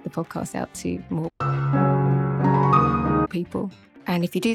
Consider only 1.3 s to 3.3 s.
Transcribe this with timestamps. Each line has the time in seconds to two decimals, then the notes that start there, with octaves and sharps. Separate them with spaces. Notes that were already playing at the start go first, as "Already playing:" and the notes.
1.40 C#2 E6
1.73 C#3 F#3 C#4
2.06 C#2
2.39 C#3 F#3 C#4 A#5
2.54 B5
2.63 C#6
2.72 D#2 D#6
3.05 D#3 G#3 D#4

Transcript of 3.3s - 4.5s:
people. And if you do